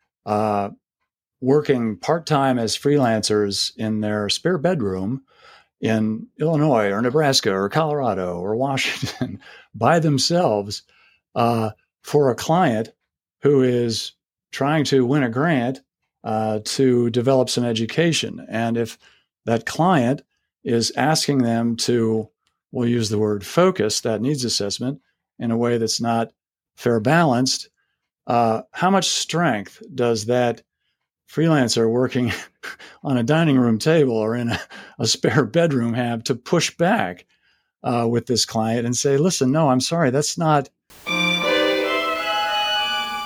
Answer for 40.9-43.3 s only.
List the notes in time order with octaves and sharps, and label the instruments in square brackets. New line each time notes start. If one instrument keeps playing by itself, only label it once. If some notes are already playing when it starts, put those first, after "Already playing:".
[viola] F3 D#4 [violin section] D6
[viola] D#4 G4 [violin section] B4 C5 D5
[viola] E5 [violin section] C6
[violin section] G#5 F#6
[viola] D#5
D6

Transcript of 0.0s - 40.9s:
uh, working part time as freelancers in their spare bedroom in Illinois or Nebraska or Colorado or Washington by themselves uh, for a client who is trying to win a grant uh, to develop some education. And if that client is asking them to, we'll use the word focus, that needs assessment in a way that's not fair balanced, uh, how much strength does that freelancer working on a dining room table or in a, a spare bedroom have to push back uh, with this client and say, "Listen, no, I'm sorry, that's not